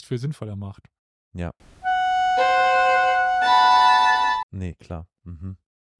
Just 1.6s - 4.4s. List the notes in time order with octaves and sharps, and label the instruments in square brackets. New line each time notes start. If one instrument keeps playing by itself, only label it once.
[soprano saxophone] F#5
[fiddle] C5
A5 B5